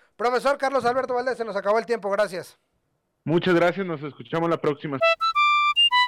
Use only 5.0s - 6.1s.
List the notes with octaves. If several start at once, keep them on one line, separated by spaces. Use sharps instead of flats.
E5
E6
D6
F7
B5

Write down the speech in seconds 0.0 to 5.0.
Profesor Carlos Alberto Valdés, se nos acabó el tiempo, gracias. Muchas gracias, nos escuchamos la próxima